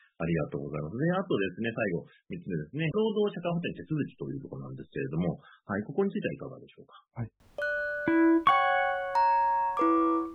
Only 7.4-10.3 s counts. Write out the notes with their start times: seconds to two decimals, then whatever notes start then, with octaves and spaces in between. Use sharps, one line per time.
7.58 D5 F#6
8.08 E4
8.47 C#5 F#5 G5 C#6 C#7
9.15 A#5
9.77 E4 B4 D6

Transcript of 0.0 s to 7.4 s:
ありがとうございます。で、あとですね、最後、三つ目ですね。労働者間保険手続きというところなんですけれども、はい、ここについてはいかがでしょうか？